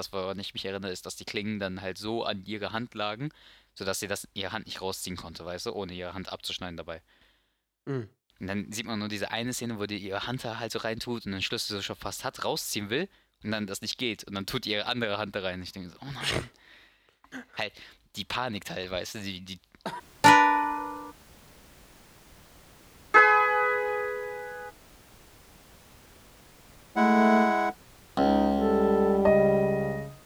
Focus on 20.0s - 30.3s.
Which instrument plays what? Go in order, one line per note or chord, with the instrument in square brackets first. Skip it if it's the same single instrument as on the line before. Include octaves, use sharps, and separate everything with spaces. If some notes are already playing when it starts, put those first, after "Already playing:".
[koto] D4 A#4 B4
[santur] G#4 B4 G#5
[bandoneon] G#3 E4 F#5 [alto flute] A3
[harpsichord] C#2 [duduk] D#4
[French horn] G3 [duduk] A4
[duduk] C#3 [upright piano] D#5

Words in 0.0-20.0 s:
das, woran ich mich erinnere, ist, dass die Klingen dann halt so an ihre Hand lagen, sodass sie das ihre Hand nicht rausziehen konnte, weißt du, ohne ihre Hand abzuschneiden dabei. Mhm. Und dann sieht man nur diese eine Szene, wo die ihre Hand da halt so reintut und den Schlüssel so schon fast hat, rausziehen will und dann das nicht geht. Und dann tut die ihre andere Hand da rein. Ich denke so, oh nein. halt, die Panik teilweise, die, die,